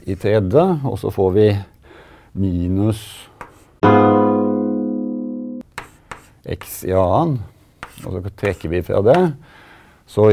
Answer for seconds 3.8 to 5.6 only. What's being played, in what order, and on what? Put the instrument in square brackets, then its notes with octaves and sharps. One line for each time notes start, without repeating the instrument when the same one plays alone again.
[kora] G#2 B3 F4